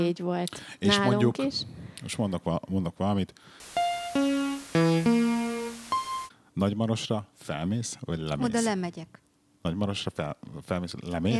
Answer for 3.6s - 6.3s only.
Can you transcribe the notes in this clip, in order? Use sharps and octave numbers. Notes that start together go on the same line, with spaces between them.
F5
C#4
E3
A#3
C6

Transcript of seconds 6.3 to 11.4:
Nagymarosra felmész, vagy lemész? Oda lemegyek. Nagymarosra fel, felmész, lemész?